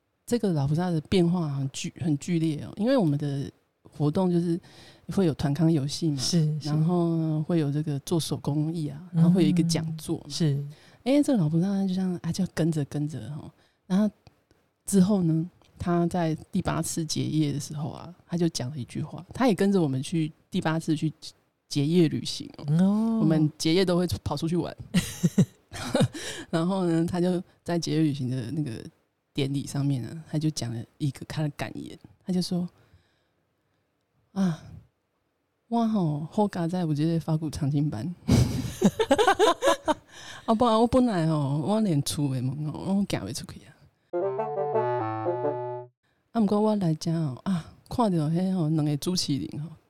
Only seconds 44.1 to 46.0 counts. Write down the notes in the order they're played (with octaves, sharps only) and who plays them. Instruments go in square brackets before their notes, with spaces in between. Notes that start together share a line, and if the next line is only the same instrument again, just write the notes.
[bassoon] F3
[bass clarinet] C3 [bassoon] G3
[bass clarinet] D3 [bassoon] A3
[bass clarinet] D3 [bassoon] G3
[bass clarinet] B2 [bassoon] A3
[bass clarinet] A2
[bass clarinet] B2 [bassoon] F3
[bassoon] D3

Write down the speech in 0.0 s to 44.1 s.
这个老菩萨的变化很剧很剧烈哦，因为我们的活动就是会有团康游戏嘛，是，然后会有这个做手工艺啊，然后会有一个讲座，是，哎，这个老菩萨就像啊，就跟着跟着哈，然后之后呢？他在第八次结业的时候啊，他就讲了一句话，他也跟着我们去第八次去结业旅行哦。我们结业都会跑出去玩，然后呢，他就在结业旅行的那个典礼上面呢，他就讲了一个他的感言，他就说：“啊，哇吼，后嘎在我这得发古长青班，啊不，我本来哦，我连出的门哦，我行未出去啊。”